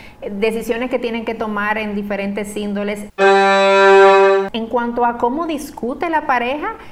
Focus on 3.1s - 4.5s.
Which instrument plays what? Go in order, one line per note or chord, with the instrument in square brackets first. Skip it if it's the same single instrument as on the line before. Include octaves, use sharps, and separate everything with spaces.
[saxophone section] G3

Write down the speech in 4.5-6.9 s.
En cuanto a cómo discute la pareja,